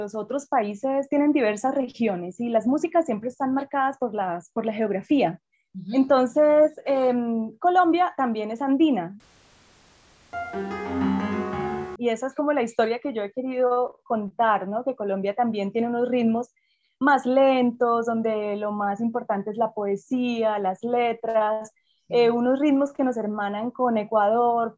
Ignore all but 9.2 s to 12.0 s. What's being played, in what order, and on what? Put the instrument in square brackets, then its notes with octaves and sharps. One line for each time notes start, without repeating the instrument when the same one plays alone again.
[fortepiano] F5
G3
G#4
F2
G2
G#3
F#4
D2
F#4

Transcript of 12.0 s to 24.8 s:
y esa es como la historia que yo he querido contar, ¿no? Que Colombia también tiene unos ritmos más lentos, donde lo más importante es la poesía, las letras, eh, unos ritmos que nos hermanan con Ecuador,